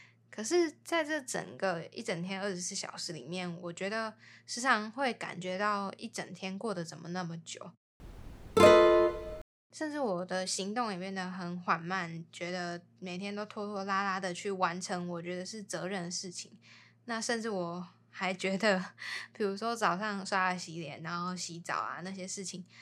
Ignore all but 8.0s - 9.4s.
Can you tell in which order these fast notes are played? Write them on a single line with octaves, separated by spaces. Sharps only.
A4 F4 D#5 B4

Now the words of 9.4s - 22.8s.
甚至我的行动也变得很缓慢，觉得每天都拖拖拉拉的去完成我觉得是责任的事情。那甚至我还觉得，比如说早上刷牙洗脸，然后洗澡啊那些事情，